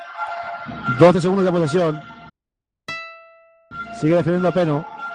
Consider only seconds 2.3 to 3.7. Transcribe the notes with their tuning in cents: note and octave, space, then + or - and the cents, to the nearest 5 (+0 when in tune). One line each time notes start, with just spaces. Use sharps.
E5 +5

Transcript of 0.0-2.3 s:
12 segundos de posesión.